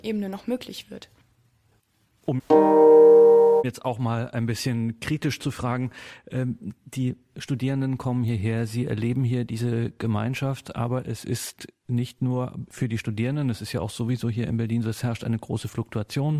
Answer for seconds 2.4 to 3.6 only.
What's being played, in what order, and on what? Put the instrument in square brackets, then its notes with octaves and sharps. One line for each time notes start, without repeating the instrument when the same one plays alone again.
[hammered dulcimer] D#3 G3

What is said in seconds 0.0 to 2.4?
Ebene noch möglich wird um